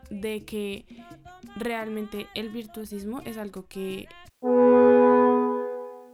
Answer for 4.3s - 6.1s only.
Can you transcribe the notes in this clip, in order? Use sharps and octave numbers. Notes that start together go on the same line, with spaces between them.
B3 G#4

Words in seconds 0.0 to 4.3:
de que realmente el virtuosismo es algo que,